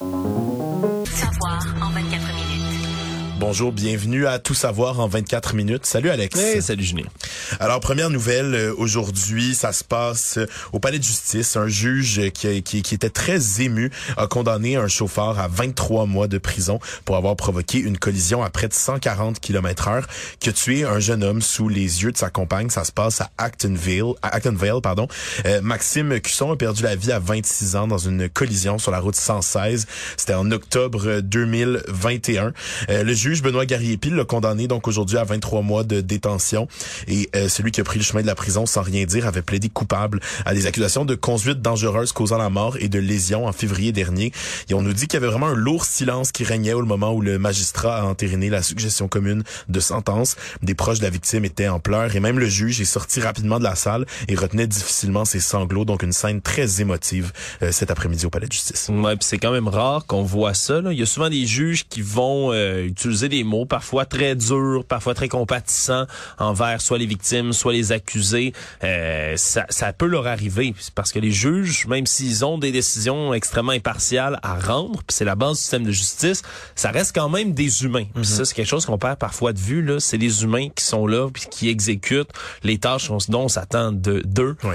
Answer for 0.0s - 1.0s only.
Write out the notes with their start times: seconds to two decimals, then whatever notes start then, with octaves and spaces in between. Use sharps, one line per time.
0.01 F#2
0.13 F#2
0.25 G#2
0.36 A#2
0.48 B2
0.60 D#3
0.71 F#3
0.83 G#3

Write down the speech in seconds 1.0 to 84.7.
Savoir en 24 minutes. Bonjour, bienvenue à Tout savoir en 24 minutes. Salut Alex. Hey, salut Julien. Alors première nouvelle euh, aujourd'hui, ça se passe euh, au palais de justice. Un juge euh, qui, qui, qui était très ému a condamné un chauffeur à 23 mois de prison pour avoir provoqué une collision à près de 140 km/h qui a tué un jeune homme sous les yeux de sa compagne. Ça se passe à Actonville, à Actonville, pardon. Euh, Maxime Cusson a perdu la vie à 26 ans dans une collision sur la route 116. C'était en octobre 2021. Euh, le juge Benoît Garriépil l'a condamné donc aujourd'hui à 23 mois de détention et euh, celui qui a pris le chemin de la prison sans rien dire avait plaidé coupable à des accusations de conduite dangereuse causant la mort et de lésion en février dernier. Et on nous dit qu'il y avait vraiment un lourd silence qui régnait au moment où le magistrat a entériné la suggestion commune de sentence. Des proches de la victime étaient en pleurs et même le juge est sorti rapidement de la salle et retenait difficilement ses sanglots. Donc une scène très émotive euh, cet après-midi au palais de justice. Ouais, c'est quand même rare qu'on voit ça. Là. Il y a souvent des juges qui vont euh, utiliser des mots parfois très durs, parfois très compatissants envers soit les victimes, soit les accusés. Euh, ça, ça peut leur arriver parce que les juges, même s'ils ont des décisions extrêmement impartiales à rendre, puis c'est la base du système de justice, ça reste quand même des humains. Puis ça, c'est quelque chose qu'on perd parfois de vue. Là, c'est les humains qui sont là, puis qui exécutent les tâches dont on s'attend de d'eux.